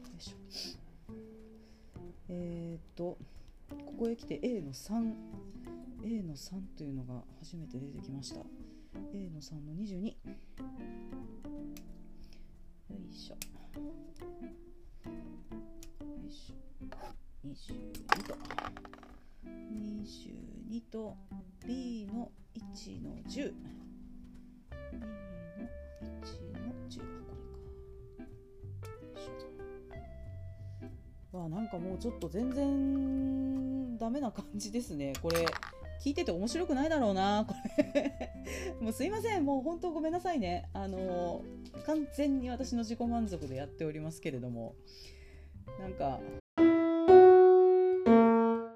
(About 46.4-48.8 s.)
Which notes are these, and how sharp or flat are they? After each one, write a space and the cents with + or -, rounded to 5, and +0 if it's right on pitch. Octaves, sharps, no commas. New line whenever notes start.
E4 +0
F#4 -5
A#3 -40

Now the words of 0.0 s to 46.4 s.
いしょ。えー、っと ここへ来て A の 3A の3というのが初めて出てきました。A の3の22よ いしょ。よいしょ。22と。22と。B の1の10 わあなんかもうちょっと全然ダメな感じですねこれ聞いてて面白くないだろうなこれもうすいませんもう本当ごめんなさいねあの完全に私の自己満足でやっておりますけれどもなんか